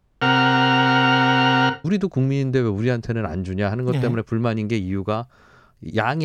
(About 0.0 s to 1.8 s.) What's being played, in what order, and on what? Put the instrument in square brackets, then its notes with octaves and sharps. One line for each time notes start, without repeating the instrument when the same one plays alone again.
[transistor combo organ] C3 A#4 F#5 F6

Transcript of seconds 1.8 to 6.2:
우리도 국민인데 왜 우리한테는 안 주냐 하는 것 네. 때문에 불만인 게 이유가 양이